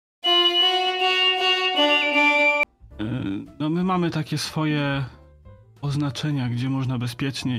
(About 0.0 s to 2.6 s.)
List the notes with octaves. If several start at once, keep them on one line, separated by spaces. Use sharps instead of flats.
F4 F#7
F#4
F#4 F7
F#4
D4 F#7
F7
D7
D4 D7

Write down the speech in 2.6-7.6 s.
yy, no my mamy takie swoje oznaczenia, gdzie można bezpiecznie